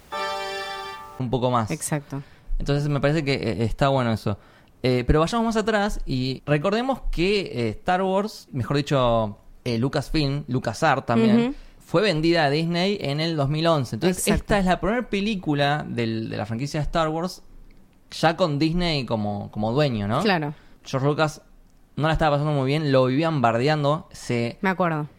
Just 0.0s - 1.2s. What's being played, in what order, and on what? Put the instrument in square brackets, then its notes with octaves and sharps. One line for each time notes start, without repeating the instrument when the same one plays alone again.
[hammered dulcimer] G3 A4 [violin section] G4 G5 A6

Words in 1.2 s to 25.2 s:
un poco más. Exacto. Entonces me parece que eh, está bueno eso. Eh, pero vayamos más atrás y recordemos que eh, Star Wars, mejor dicho, eh, Lucasfilm, LucasArts también, fue vendida a Disney en el 2011. Entonces, Exacto. esta es la primera película del- de la franquicia de Star Wars ya con Disney como, como dueño, ¿no? Claro, George Lucas no la estaba pasando muy bien, lo vivían bardeando, se, me acuerdo.